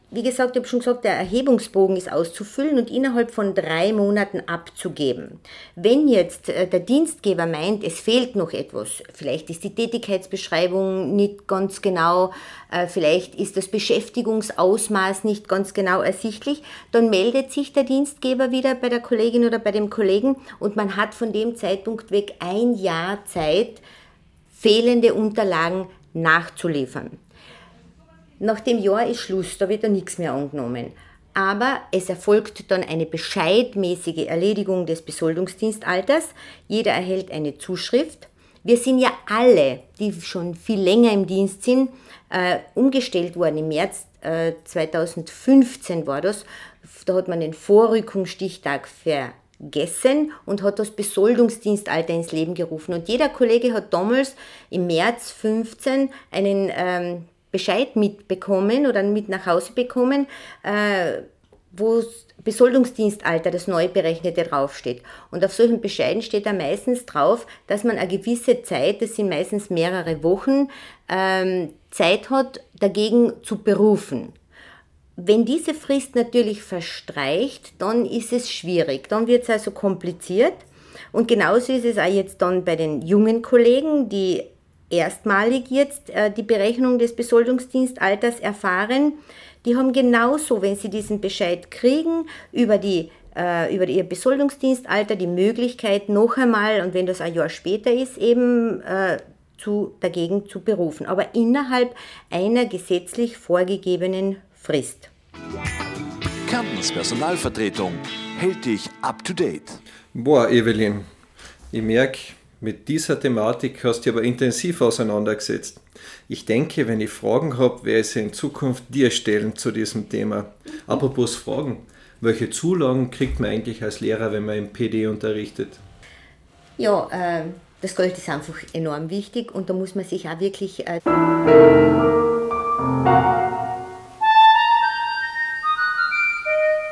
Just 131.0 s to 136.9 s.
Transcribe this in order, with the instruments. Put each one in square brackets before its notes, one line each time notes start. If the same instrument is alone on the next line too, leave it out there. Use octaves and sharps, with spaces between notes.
[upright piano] E3 D4 E4 E6
F1 D#3 A3 A#4 E5
A#3 D6
D6
F1
F1 A#2 F#4 F5 F#5 A#5
[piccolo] A5
A#5
G6
A#6
D#6
F#6
F6
D7
D#5